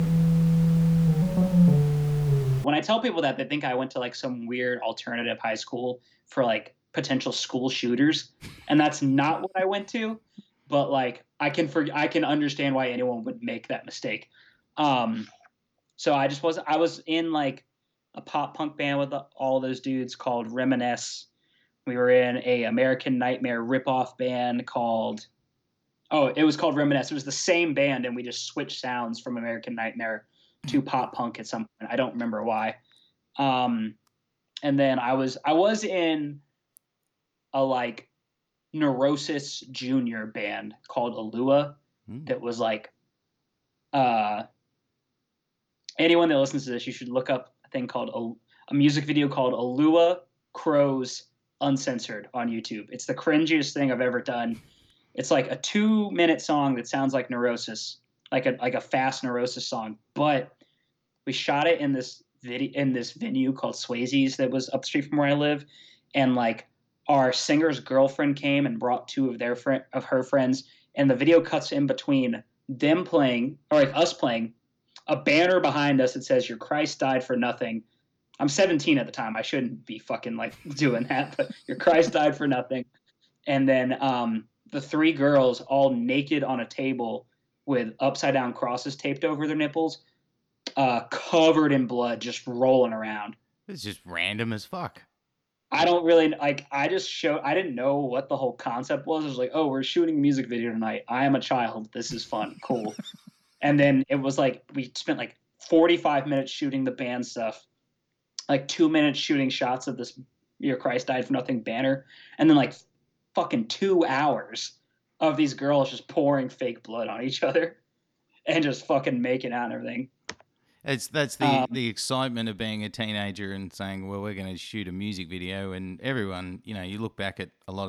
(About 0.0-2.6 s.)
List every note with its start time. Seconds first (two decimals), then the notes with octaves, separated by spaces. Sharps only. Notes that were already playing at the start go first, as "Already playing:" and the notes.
Already playing: E3
1.07 D#3
1.22 F#3
1.37 F#3
1.52 F3
1.68 D3
2.28 C#3
2.42 C3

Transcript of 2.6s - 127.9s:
When I tell people that, they think I went to like some weird alternative high school for like potential school shooters, and that's not what I went to. But like I can for I can understand why anyone would make that mistake. Um, so I just was I was in like a pop punk band with all those dudes called Reminisce. We were in a American Nightmare ripoff band called Oh, it was called Reminisce. It was the same band, and we just switched sounds from American Nightmare to pop punk at some point. I don't remember why. Um, and then I was I was in a like Neurosis Junior band called Alua mm. that was like uh anyone that listens to this, you should look up a thing called a, a music video called Alua Crows Uncensored on YouTube. It's the cringiest thing I've ever done. It's like a two minute song that sounds like Neurosis, like a like a fast Neurosis song, but we shot it in this video in this venue called Swayze's that was up street from where I live, and like our singer's girlfriend came and brought two of their friend of her friends, and the video cuts in between them playing or like us playing a banner behind us that says "Your Christ died for nothing." I'm 17 at the time. I shouldn't be fucking like doing that, but your Christ died for nothing. And then um, the three girls all naked on a table with upside down crosses taped over their nipples, uh, covered in blood, just rolling around. It's just random as fuck. I don't really like. I just showed. I didn't know what the whole concept was. It was like, oh, we're shooting a music video tonight. I am a child. This is fun. Cool. and then it was like we spent like 45 minutes shooting the band stuff, like two minutes shooting shots of this "Your Christ Died for Nothing" banner, and then like fucking two hours of these girls just pouring fake blood on each other and just fucking making out and everything. It's that's the um, the excitement of being a teenager and saying, "Well, we're going to shoot a music video," and everyone, you know, you look back at a lot